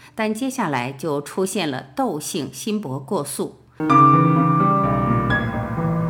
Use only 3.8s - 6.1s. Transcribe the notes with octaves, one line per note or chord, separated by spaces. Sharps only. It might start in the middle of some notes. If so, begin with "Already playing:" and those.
Already playing: D#3
C#3 D6
E3
C#3
G3
B1
A#2
A1 G#6
A1
E3